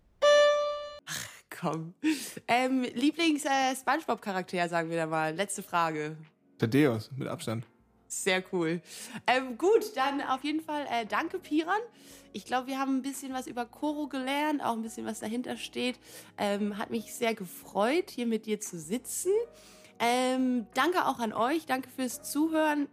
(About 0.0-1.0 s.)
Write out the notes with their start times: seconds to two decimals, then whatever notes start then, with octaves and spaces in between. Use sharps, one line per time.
0.23 D5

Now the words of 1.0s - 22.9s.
Komm. Ähm, Lieblings-Spongebob-Charakter, sagen wir da mal. Letzte Frage. Thaddeus, mit Abstand. Sehr cool. Ähm, gut, dann auf jeden Fall äh, danke, Piran. Ich glaube, wir haben ein bisschen was über Koro gelernt, auch ein bisschen was dahinter steht. Ähm, hat mich sehr gefreut, hier mit dir zu sitzen. Ähm, danke auch an euch, danke fürs Zuhören.